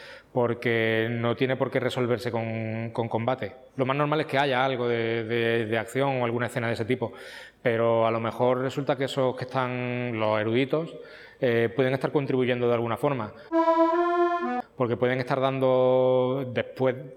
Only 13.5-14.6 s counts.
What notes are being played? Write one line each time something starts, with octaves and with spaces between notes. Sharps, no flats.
E4
F4
B3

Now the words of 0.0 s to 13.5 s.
porque no tiene por qué resolverse con, combate. Lo más normal es que haya algo de, acción o alguna escena de ese tipo, pero a lo mejor resulta que esos que están los eruditos eh, pueden estar contribuyendo de alguna forma,